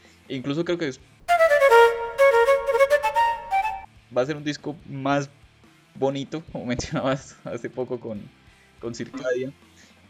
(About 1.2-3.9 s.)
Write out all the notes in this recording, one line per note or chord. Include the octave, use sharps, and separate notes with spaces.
F5
E5
D5
C#5
A#4
C#5
A#4
C#5
C#5
A#4
C#5
D5
A5
A#5
G5
A5